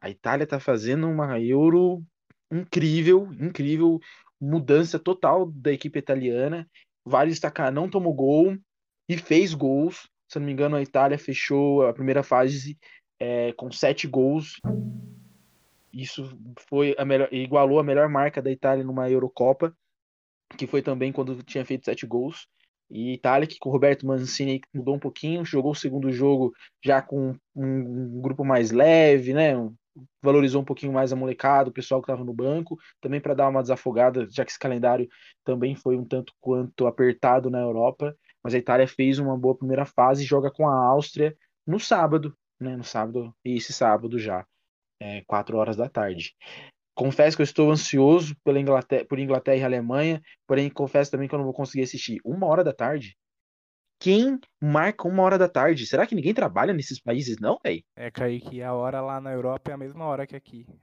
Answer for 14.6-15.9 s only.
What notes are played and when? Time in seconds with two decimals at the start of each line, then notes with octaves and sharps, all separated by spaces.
14.64 B2 F#3 G#3 A3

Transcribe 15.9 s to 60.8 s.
Isso foi a melhor, igualou a melhor marca da Itália numa Eurocopa, que foi também quando tinha feito sete gols. E Itália, que com o Roberto Mancini mudou um pouquinho, jogou o segundo jogo já com um, grupo mais leve, né? Valorizou um pouquinho mais a molecada, o pessoal que estava no banco, também para dar uma desafogada, já que esse calendário também foi um tanto quanto apertado na Europa mas a Itália fez uma boa primeira fase e joga com a Áustria no sábado, né? No sábado, e esse sábado já, é, 4 horas da tarde. Confesso que eu estou ansioso pela Inglaterra, por Inglaterra e Alemanha, porém confesso também que eu não vou conseguir assistir. Uma hora da tarde? Quem marca uma hora da tarde? Será que ninguém trabalha nesses países, não, velho? É, Kaique, a hora lá na Europa é a mesma hora que aqui.